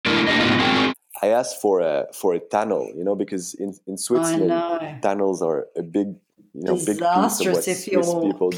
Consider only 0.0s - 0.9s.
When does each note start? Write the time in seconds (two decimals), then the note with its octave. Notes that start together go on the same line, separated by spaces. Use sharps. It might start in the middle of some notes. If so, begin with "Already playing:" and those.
0.06 A3 D4 E4 A4 A#4
0.27 A#3 D4 D#4 G4 D#5
0.40 A2 B3 D4 D#4 F4
0.59 C4 F#4 G#4 A#4 G5